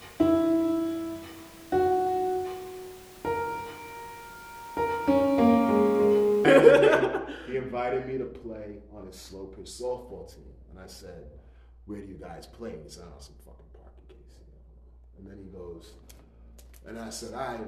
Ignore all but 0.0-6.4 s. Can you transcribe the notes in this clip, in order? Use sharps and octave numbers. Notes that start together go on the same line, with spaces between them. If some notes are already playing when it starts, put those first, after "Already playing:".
E4
F#4
A#4
A#4
C#4
A#3
G#3
G#3